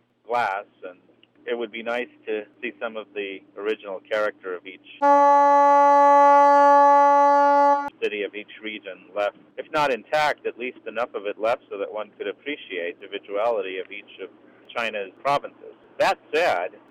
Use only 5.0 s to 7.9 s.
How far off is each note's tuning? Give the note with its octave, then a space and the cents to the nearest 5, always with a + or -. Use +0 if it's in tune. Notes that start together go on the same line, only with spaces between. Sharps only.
C#4 +45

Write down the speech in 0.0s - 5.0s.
glass and it would be nice to see some of the original character of each